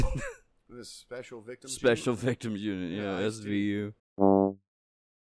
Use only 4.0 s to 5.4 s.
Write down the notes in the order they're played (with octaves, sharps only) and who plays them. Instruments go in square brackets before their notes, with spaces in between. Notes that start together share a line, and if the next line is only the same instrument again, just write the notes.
[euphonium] G2